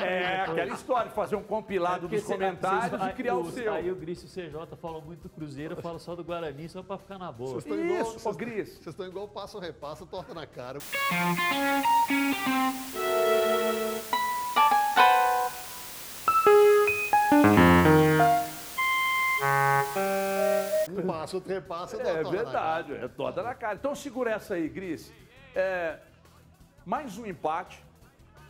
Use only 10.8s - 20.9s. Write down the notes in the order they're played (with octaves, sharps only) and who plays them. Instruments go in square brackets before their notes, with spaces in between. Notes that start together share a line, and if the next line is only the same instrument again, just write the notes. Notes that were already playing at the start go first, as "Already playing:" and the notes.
[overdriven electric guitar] C#5
F3
F4
C#4
A#5
C#4
G4
C4
[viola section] A3 F#4 A4 A#4 E5
[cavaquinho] B5
D5 G#5 A5
G#5
B4 C5 F#5 A5
[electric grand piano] E6
G#4
D#7
G#5
D4
G#2
F2
D#3
F5
[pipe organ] C6
C#3
[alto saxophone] G3
[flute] D#5
D#5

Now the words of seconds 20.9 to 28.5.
Um passo, outro repassa, torta É verdade, é torta na cara cara. Então segura essa aí, Gris. É, mais um empate.